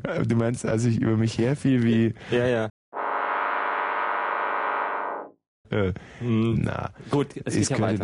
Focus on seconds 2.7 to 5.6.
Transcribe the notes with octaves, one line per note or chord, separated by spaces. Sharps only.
A1 G2 A#2 C#3 F#3 G#3